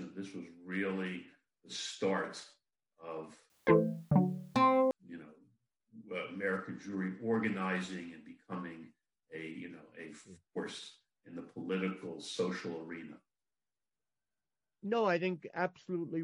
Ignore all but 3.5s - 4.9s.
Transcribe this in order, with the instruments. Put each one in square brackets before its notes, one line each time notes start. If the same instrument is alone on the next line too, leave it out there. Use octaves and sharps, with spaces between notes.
[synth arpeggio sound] E3 A3 C5
D3 F#3
[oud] C4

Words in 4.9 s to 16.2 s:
you know, American Jewry organizing and becoming a, you know, a force in the political, social arena. No, I think absolutely